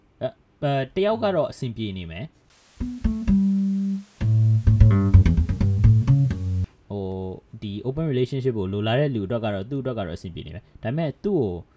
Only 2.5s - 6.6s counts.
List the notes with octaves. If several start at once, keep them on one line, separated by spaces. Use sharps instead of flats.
B3
A3
G3
A2
A2
A2
G2
F#2
E2
E2
F#2
G2
A2
C#3
F#2